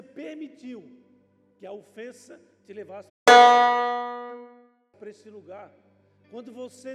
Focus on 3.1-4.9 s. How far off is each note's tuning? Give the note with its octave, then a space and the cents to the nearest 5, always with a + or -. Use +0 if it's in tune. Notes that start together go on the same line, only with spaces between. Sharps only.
B3 -30